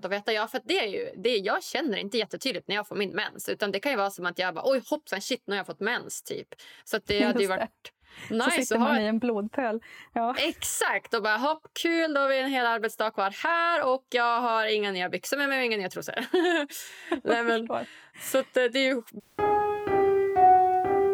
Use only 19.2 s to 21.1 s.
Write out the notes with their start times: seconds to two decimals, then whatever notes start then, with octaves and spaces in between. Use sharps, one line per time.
19.39 G#4
19.87 G4
20.36 F#4
20.85 G4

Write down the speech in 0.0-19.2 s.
att veta. Ja, för det är ju, det, jag känner inte jättetydligt när jag får min mens. Utan Det kan ju vara som att jag bara, oj hoppsan shit nu har jag fått mens. typ. Så det hade ju varit Nice, så sitter man i en blodpöl. Ja. Exakt. Och bara hopp, kul, då har vi en hel arbetsdag kvar här och jag har inga nya byxor med mig och inga nya trosor. Nej, men, så eh, det är ju